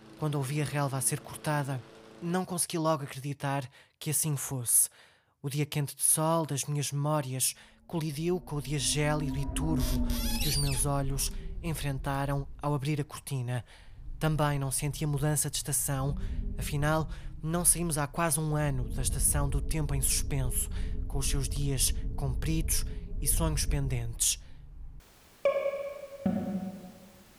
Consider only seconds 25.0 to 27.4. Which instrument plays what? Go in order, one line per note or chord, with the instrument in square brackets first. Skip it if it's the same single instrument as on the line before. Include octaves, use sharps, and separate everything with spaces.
[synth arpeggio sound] C#5
F#3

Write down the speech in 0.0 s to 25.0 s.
quando ouvi a relva a ser cortada, não consegui logo acreditar que assim fosse. O dia quente de sol das minhas memórias colidiu com o dia gélido e turvo que os meus olhos enfrentaram ao abrir a cortina. Também não senti a mudança de estação, afinal, não saímos há quase um ano da estação do tempo em suspenso, com os seus dias compridos e sonhos pendentes.